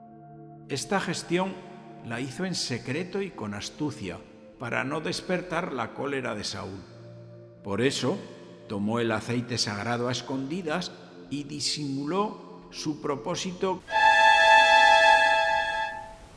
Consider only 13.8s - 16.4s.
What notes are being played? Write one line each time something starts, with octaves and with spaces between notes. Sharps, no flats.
E5 G#5 A5 G#6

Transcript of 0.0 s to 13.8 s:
Esta gestión la hizo en secreto y con astucia, para no despertar la cólera de Saúl. Por eso, tomó el aceite sagrado a escondidas y disimuló su propósito